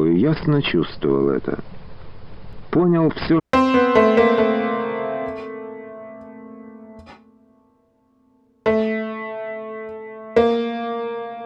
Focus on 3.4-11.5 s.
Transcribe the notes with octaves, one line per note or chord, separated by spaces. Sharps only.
C4
B3
A3
A#3
A3
A3
A#3